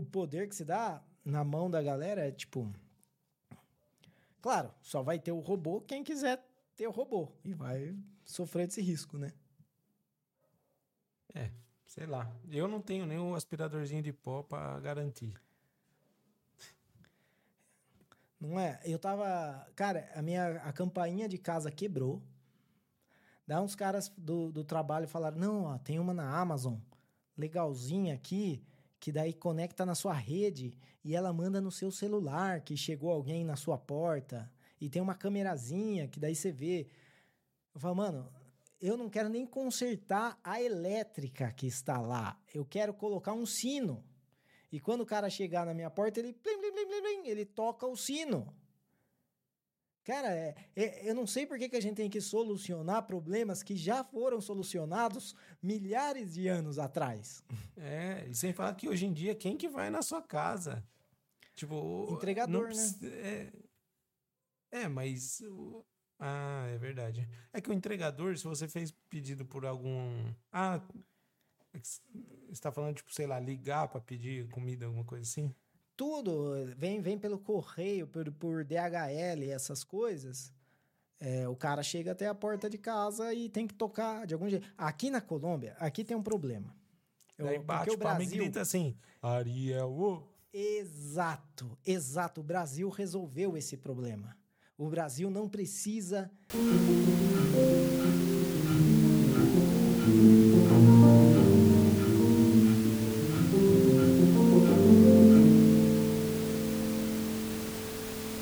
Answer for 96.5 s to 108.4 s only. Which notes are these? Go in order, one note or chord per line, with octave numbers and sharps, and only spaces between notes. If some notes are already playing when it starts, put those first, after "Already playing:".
A#3
F3
F4
F3
G3
D3
C4
F4
C4
F3
G4
F3
D#3
D#2
A3
D#4
C3
C2
F3
A#3
F3
A2
A3
A2
F3
A#2
A#3
D4
D#3
G2
A3
D#4
G3
A2
A#3
A2
A3
A2
D4
A4
D#3
F2
G3
F2
C3
F2
F3
A#3
F3
G2
A3
C4
A3
D#3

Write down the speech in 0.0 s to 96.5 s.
poder que se dá na mão da galera é tipo. Claro, só vai ter o robô quem quiser ter o robô. E vai sofrer desse risco, né? É, sei lá. Eu não tenho nenhum aspiradorzinho de pó para garantir. Não é? Eu tava. Cara, a minha a campainha de casa quebrou. Daí uns caras do, do trabalho falaram: não, ó, tem uma na Amazon, legalzinha aqui que daí conecta na sua rede e ela manda no seu celular que chegou alguém na sua porta. E tem uma câmerazinha que daí você vê. Eu falo, mano, eu não quero nem consertar a elétrica que está lá. Eu quero colocar um sino. E quando o cara chegar na minha porta, ele, blim, blim, blim, ele toca o sino. Cara, é, é, eu não sei por que, que a gente tem que solucionar problemas que já foram solucionados milhares de anos atrás. É, e sem falar que hoje em dia, quem que vai na sua casa? Tipo... Entregador, né? É, é, mas... Ah, é verdade. É que o entregador, se você fez pedido por algum... Ah, está falando, tipo, sei lá, ligar para pedir comida, alguma coisa assim? tudo vem, vem pelo correio, por, por DHL, essas coisas. É, o cara chega até a porta de casa e tem que tocar de algum jeito. Aqui na Colômbia, aqui tem um problema. Eu, Daí bate o Brasil grita assim, Ariel. Exato, exato. O Brasil resolveu esse problema. O Brasil não precisa